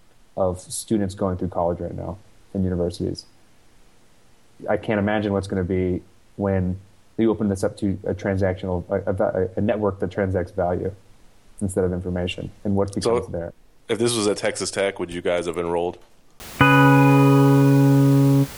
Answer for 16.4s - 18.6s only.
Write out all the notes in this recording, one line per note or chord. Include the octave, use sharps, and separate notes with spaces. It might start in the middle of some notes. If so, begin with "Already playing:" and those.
C#3 G#4 B4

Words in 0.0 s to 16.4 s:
of students going through college right now in universities. I can't imagine what's going to be when you open this up to a transactional, a, a, a network that transacts value instead of information and what becomes so, there. If this was at Texas Tech, would you guys have enrolled?